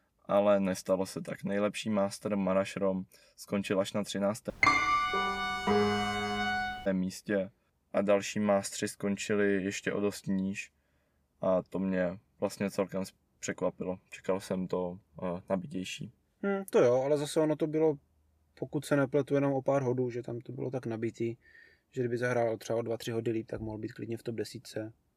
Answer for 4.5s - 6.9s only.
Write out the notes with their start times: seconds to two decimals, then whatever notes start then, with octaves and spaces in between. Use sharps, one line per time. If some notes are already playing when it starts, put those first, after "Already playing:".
4.63 F#5 D6 C7
5.13 G3
5.67 G#2 G#4